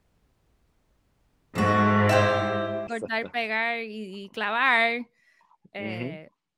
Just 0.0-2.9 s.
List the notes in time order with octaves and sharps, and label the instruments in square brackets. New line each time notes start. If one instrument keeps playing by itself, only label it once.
[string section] G#2 [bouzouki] A3 F#4
[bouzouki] E4 G4 C5